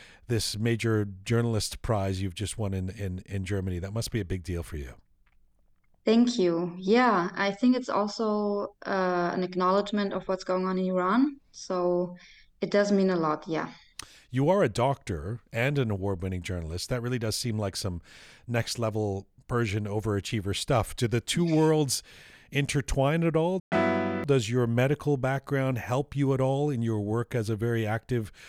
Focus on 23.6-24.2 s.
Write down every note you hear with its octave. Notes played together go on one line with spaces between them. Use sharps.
G2 F#3 B3 E4 E5